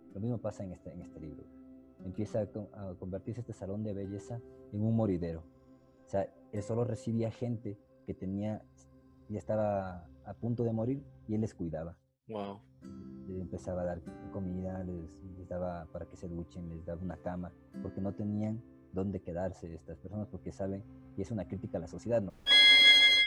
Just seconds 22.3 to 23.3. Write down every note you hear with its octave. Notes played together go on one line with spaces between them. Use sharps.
G#6 C7